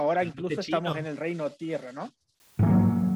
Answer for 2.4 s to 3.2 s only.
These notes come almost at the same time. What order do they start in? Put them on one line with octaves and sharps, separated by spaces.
G#2 E3 A#3 F#3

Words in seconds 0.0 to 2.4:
Ahora incluso estamos en el Reino Tierra, ¿no?